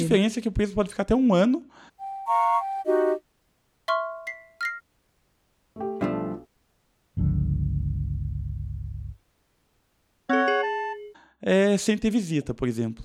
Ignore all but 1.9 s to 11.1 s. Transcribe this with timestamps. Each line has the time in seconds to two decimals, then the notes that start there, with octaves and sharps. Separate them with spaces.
1.99 G5
2.27 F5 F#5 A#5 C#6
2.59 G5
2.85 D#4 F#4 G4 D#5
3.88 E5 C6 C#6 F6
4.27 B6 C7
4.61 F6 A#6 C7
5.76 A3 G4
6.01 B1 G2 F3 A3 D4
7.17 G1 C#2 D3 F3
10.29 C4 A4 C#5 F#5
10.48 G#4
10.63 A5